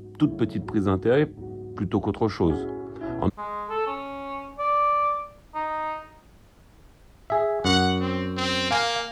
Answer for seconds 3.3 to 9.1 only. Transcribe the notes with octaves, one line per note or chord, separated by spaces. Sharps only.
G#3
A4
C#4
D5
D#4
G#4 E5
F#2 F#5
C4
C4
A#3 F5 G#5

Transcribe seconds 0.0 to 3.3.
toute petite prise d'intérêt, plutôt qu'autre chose. En